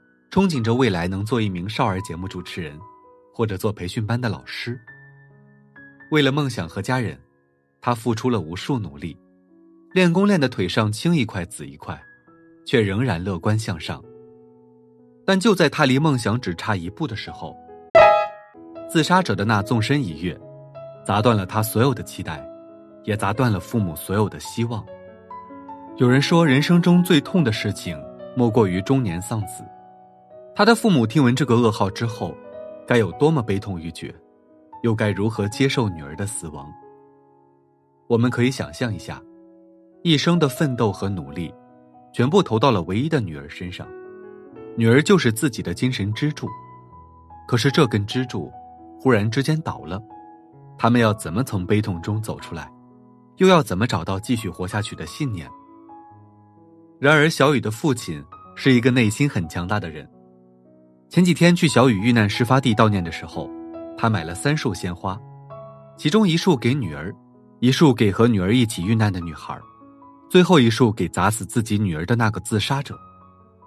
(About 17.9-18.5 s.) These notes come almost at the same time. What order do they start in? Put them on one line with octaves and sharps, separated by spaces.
E5 D#5 G#5